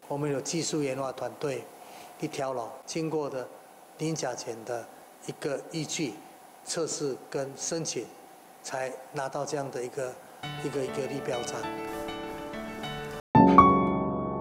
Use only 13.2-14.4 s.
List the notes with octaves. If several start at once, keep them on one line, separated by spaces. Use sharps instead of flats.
C#2 C#3 F#3 A5
C#6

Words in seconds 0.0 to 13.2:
我们有技术研发团队，一条龙经过的零甲醛的一个依据测试跟申请，才拿到这样的一个一个一个绿标章。